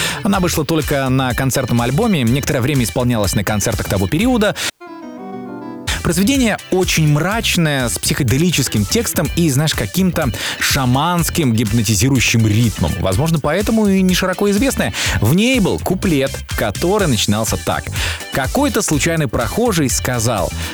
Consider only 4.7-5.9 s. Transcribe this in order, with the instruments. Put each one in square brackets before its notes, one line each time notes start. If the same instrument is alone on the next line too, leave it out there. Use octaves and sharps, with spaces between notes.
[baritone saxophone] F4
[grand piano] D4 [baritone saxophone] E4
[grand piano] B3 [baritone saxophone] D#4
[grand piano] G3 [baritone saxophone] F#4
[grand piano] B2 [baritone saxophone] F#4
[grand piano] D4 [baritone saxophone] F4
[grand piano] B3 [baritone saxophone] E4